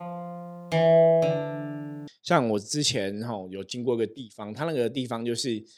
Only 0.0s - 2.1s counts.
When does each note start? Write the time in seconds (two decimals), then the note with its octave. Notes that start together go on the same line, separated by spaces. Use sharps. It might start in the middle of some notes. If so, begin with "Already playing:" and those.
Already playing: F3
0.72 E3
1.22 D3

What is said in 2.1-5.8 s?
像我之前哈有经过一个地方，他那个地方就是